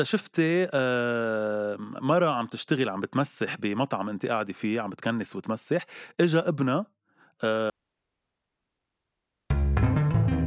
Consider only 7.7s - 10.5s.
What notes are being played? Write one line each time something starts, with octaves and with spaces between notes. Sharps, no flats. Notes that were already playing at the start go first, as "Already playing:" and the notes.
C#2
G2 B2 C4
D3
D2 A2 E3
D#2 C4